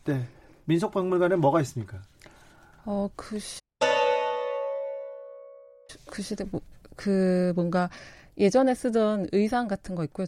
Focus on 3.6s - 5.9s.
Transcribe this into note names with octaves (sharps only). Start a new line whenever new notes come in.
B4 C#5 D#5 A5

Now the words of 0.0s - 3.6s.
네. 민속박물관에 뭐가 있습니까? 어그